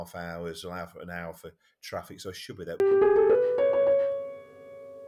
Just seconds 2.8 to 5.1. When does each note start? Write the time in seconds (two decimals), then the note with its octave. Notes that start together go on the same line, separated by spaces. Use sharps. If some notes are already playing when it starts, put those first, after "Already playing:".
Already playing: G4
2.91 G4
3.01 G#4
3.16 A4
3.30 B4
3.58 C#5
3.73 C#5
3.87 C#5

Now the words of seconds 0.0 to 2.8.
half hours, allow an hour for traffic, so I should be there.